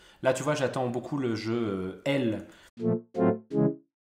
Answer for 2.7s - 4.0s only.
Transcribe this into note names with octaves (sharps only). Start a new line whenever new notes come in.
A#2 F3 A3
A2 F#3 A3 C4 F4
C#3 E3 G#3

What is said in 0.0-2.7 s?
Là, tu vois, j'attends beaucoup le jeu euh, L